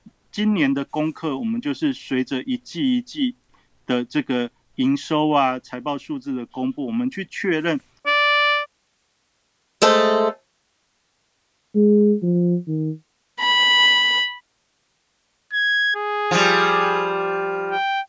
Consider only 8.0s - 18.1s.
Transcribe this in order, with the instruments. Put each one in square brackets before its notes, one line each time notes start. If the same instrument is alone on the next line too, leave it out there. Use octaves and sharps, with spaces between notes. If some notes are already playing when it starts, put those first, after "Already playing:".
[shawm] D5
[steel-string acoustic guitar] G#3 A3 A4 C5
[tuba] G#3
F3
D#3
[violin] B5
[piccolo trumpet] G#6
G#4
[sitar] F3 G3
[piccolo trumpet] G5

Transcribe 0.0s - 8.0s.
今年的功课，我们就是随着一季一季的这个营收啊、财报数字的公布，我们去确认